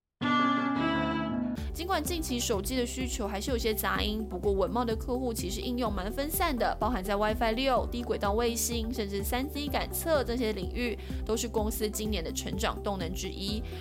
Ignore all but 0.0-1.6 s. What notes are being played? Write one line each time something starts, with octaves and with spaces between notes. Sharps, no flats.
B2 D4
C#4
C#4
D2 E4
D2
D2
B2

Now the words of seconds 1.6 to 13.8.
尽管近期手机的需求还是有些杂音，不过文茂的客户其实应用蛮分散的，包含在 WiFi 六、低轨道卫星，甚至三 C 感测这些领域，都是公司今年的成长动能之一。